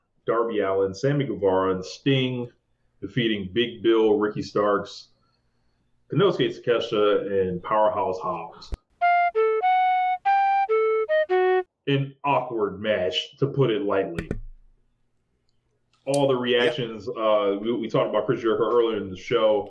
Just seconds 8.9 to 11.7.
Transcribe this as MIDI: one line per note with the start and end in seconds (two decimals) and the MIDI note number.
9.01 9.28 77
9.35 9.60 69
9.62 10.14 78
10.25 10.64 79
10.69 11.03 69
11.09 11.22 75
11.29 11.59 66